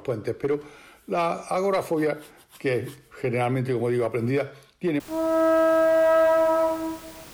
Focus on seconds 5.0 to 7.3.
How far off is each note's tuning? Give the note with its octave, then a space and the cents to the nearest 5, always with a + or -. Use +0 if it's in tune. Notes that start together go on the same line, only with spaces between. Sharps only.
E4 -35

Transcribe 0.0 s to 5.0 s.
puentes. Pero la agorafobia que generalmente, como digo, aprendida, tiene